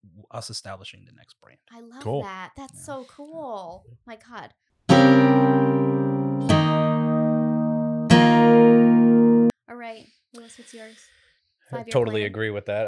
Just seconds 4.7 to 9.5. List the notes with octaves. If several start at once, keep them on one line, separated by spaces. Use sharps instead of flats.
C#3 G3 C4 G4 A#4
D#3 A#3 D#4
D#3 A#3 F4 A#4